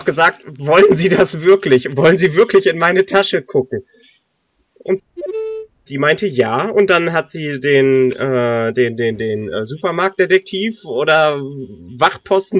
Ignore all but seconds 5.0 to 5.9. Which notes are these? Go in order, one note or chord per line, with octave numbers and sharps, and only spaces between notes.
F4
D5
F#4
A4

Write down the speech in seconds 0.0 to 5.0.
gesagt, wollen Sie das wirklich? Wollen Sie wirklich in meine Tasche gucken? Und